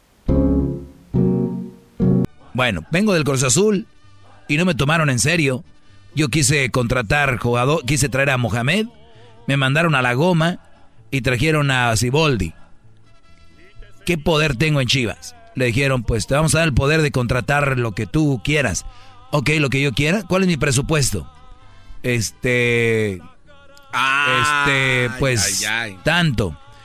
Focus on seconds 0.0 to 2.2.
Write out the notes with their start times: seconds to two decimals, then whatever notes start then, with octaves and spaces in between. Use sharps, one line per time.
0.28 C#2 C#3 F3 C4
1.14 C3 F#3 A#3
2.00 C3 F#3 A#3